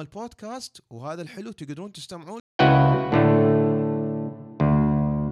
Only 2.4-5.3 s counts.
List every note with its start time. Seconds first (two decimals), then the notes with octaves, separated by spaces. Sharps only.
2.59 C#2 E4 F#4 B4 F#5 G5
3.12 A2 D3 A3
4.60 D2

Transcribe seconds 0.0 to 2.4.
البودكاست وهذا الحلو تقدرون تستمعوا